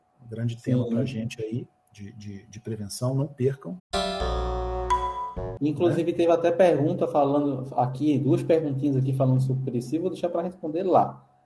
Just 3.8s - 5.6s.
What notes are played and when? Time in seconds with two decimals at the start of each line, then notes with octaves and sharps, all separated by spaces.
3.93 F#3 G3 F4 G4 E5
4.20 A#1 F2 F#3
4.90 B5
5.36 A1 F#2